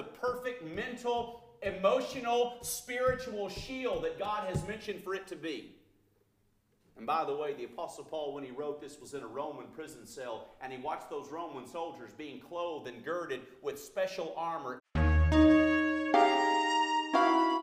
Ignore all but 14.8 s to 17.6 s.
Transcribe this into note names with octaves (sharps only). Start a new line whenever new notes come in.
D#2 C#5
D#4 C#5
C#5
G4 G#4 F5 A#5
E4 F#4 F5 B5